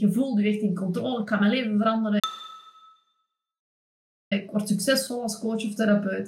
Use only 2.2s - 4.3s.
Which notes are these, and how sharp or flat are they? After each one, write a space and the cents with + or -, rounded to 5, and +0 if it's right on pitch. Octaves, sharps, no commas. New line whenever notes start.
E6 -20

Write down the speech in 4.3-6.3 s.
Ik word succesvol als coach of therapeut.